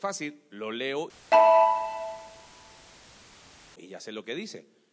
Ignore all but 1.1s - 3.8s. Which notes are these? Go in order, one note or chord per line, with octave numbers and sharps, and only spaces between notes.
E5 A5 B5